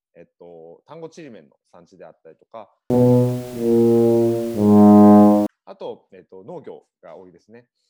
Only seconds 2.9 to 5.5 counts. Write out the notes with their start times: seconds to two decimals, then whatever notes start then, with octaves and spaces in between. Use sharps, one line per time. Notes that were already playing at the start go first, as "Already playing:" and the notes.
Already playing: B2
3.55 A#2
4.57 G#2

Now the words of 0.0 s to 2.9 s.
えっと、丹後ちりめんの産地であったりとか、